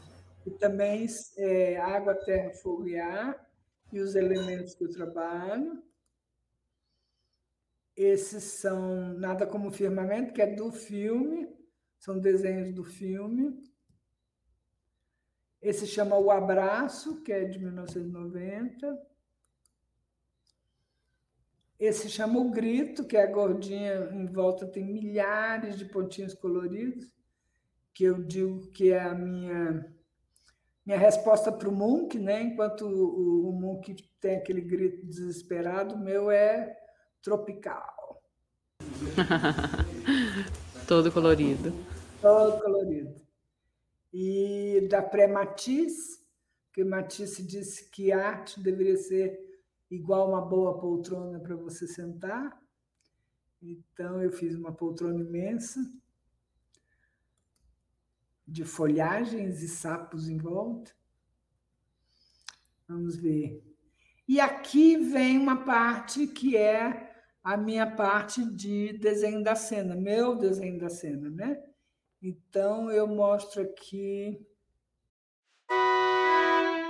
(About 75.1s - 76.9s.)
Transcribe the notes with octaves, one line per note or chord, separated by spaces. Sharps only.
F#4 B4 D#5 B5
E4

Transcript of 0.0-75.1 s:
e também é, água, terra, fogo e ar, e os elementos eu trabalho. Esses são Nada como Firmamento, que é do filme, são desenhos do filme. Esse chama O Abraço, que é de 1990. Esse chama O Grito, que é a gordinha em volta, tem milhares de pontinhos coloridos, que eu digo que é a minha minha resposta para o Munk, né? enquanto o, o tem aquele grito desesperado, o meu é tropical. Todo colorido. Todo colorido e da pré-Matisse, que Matisse disse que arte deveria ser igual uma boa poltrona para você sentar. Então, eu fiz uma poltrona imensa, de folhagens e sapos em volta. Vamos ver. E aqui vem uma parte que é a minha parte de desenho da cena, meu desenho da cena, né? Então, eu mostro aqui,